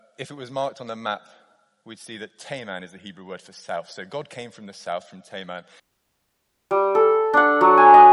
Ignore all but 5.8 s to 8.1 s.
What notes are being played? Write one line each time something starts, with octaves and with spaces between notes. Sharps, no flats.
G3
A4
D4 F#5
F#3
G#5
D#5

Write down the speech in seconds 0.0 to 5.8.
if it was marked on the map, we'd see that Teman is the Hebrew word for south. So God came from the south, from Teman.